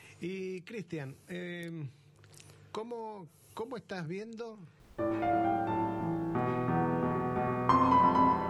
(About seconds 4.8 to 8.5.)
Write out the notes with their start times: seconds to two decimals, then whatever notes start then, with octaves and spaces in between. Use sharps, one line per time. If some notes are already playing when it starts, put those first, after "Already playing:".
4.98 A2 D5
5.22 F5
5.33 A2
5.44 G5
5.67 A2 A5
6.01 E3
6.35 B2
6.68 E2
7.02 B2
7.36 B2
7.69 F2 C6
7.91 B5
8.03 F2
8.15 B5